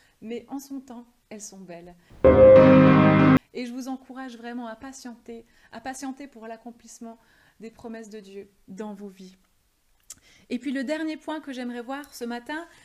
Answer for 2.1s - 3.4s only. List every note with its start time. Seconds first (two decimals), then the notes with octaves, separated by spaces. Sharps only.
2.24 G#2 C5
2.56 D#3 G3 C4 D#4
2.87 G#2
3.17 D#3 G3 C4 D#4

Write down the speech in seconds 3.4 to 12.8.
Et je vous encourage vraiment à patienter, à patienter pour l'accomplissement des promesses de Dieu dans vos vies. Et puis le dernier point que j'aimerais voir ce matin,